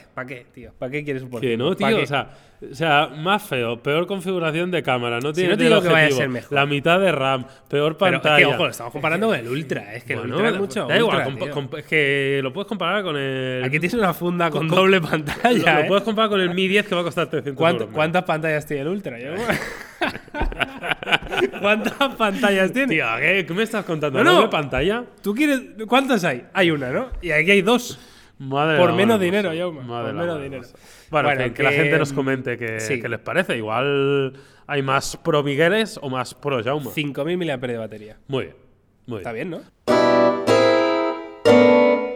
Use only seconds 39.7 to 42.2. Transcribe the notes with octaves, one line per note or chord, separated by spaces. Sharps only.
B2 G3 D4 E4
C4 E4 G#4 A#4
A3 B3 C#4 D4 A#4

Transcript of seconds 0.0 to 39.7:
¿Para qué, tío? ¿Para qué quieres un por Que 100? no, ¿Pa' tío. O sea, o sea, más feo, peor configuración de cámara, no tiene no te digo que vaya a ser mejor. la mitad de RAM, peor Pero es pantalla. que, ojo, lo estamos comparando con el Ultra. Es que el Bueno, Ultra es mucho. da igual, Ultra, es que lo puedes comparar con el. Aquí tienes una funda con, con- doble pantalla. lo ¿eh? puedes comparar con el Mi 10 que va a costar 300 ¿Cuánt- euros. menos. ¿Cuántas pantallas tiene el Ultra? Yo- ¿Cuántas pantallas tiene? Tío, ¿qué, qué me estás contando? No, no. ¿Doble pantalla? ¿Tú quieres. ¿Cuántas hay? Hay una, ¿no? Y aquí hay dos. Madre Por menos dinero. Jaume, por menos dinero. Bueno, Bueno, que, que la gente nos comente qué, sí. les parece. Igual hay más pro Migueles o más pro Jaume. 5.000 mAh de batería. Muy bien. Muy bien. Está bien, ¿no?